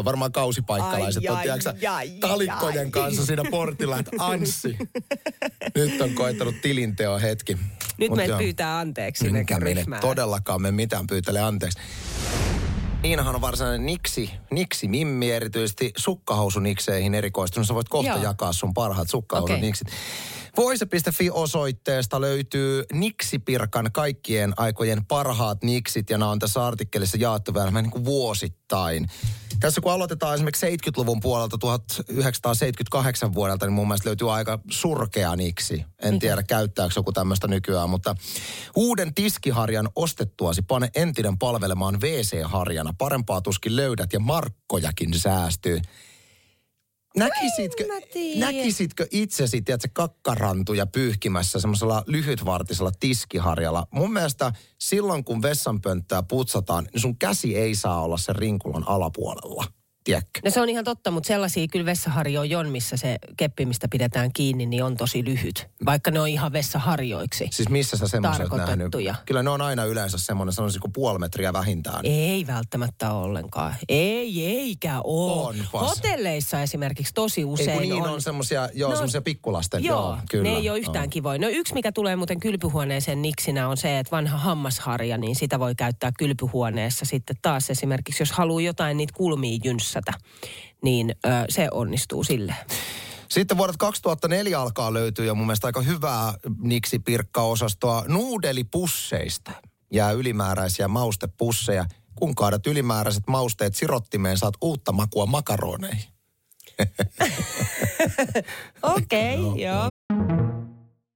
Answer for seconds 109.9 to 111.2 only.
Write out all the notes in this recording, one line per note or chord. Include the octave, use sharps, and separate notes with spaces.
G#3
F#2
E3
A#2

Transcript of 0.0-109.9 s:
on varmaan kausipaikkalaiset, Ai, on, talikkojen kanssa siinä portilla, että Anssi, nyt on koittanut tilinteo hetki. Nyt Mut joo. pyytää anteeksi mene ryhmään. todellakaan me mitään pyytele anteeksi. Niinahan on varsinainen niksi, niksi mimmi erityisesti sukkahousunikseihin erikoistunut. Sä voit kohta Joo. jakaa sun parhaat sukkahousuniksit. Voise.fi-osoitteesta löytyy Niksipirkan kaikkien aikojen parhaat niksit, ja nämä on tässä artikkelissa jaettu vähän niin kuin vuosittain. Tässä kun aloitetaan esimerkiksi 70-luvun puolelta 1978 vuodelta, niin mun mielestä löytyy aika surkea niksi. En tiedä, käyttääkö joku tämmöistä nykyään, mutta uuden tiskiharjan ostettuasi pane entinen palvelemaan WC-harjana. Parempaa tuskin löydät ja markkojakin säästyy. Näkisitkö, näkisitkö itsesi, tiedätkö, kakkarantuja pyyhkimässä semmoisella lyhytvartisella tiskiharjalla? Mun mielestä silloin, kun vessanpönttöä putsataan, niin sun käsi ei saa olla sen rinkulan alapuolella. Tiedätkö? No se on ihan totta, mutta sellaisia kyllä vessaharjoja on, missä se keppi, mistä pidetään kiinni, niin on tosi lyhyt. Vaikka ne on ihan vessaharjoiksi. Siis missä sä semmoisen oot nähnyt? Kyllä ne on aina yleensä semmoinen, sanoisin kuin puoli metriä vähintään. Ei välttämättä ollenkaan. Ei, eikä ole. Onpas. Hotelleissa esimerkiksi tosi Ei usein kun niin on, on. semmoisia, joo, No, semmoisia pikkulasten. Joo, Joo, kyllä. ne ei ole yhtään Joo. kivoja. No yksi, mikä tulee muuten kylpyhuoneeseen niksinä on se, että vanha hammasharja, niin sitä voi käyttää kylpyhuoneessa sitten taas esimerkiksi, jos haluaa jotain niitä kulmia jynssätä, niin ö, se onnistuu sille. Sitten vuodet 2004 alkaa löytyä jo mun mielestä aika hyvää niksi-pirkka-osastoa nuudelipusseista. Jää ylimääräisiä maustepusseja. Kun kaadat ylimääräiset mausteet sirottimeen, saat uutta makua makaroneihin. Okei, okay, joo,